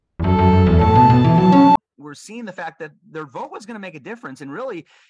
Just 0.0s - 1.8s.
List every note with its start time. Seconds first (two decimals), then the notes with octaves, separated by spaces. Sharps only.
0.20 E2
0.24 F#2 A4
0.39 F#2
0.53 F#2
0.67 E2
0.81 A2 A5
0.95 B2
1.10 B2
1.24 E3
1.38 F#3 A5
1.52 C#4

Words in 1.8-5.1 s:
were seeing the fact that their vote was going to make a difference, and really